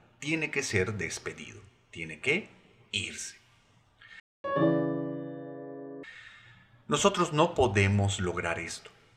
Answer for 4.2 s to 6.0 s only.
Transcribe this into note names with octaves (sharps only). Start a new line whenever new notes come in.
C#5
C#3 E3 D5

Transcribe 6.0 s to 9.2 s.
Nosotros no podemos lograr esto,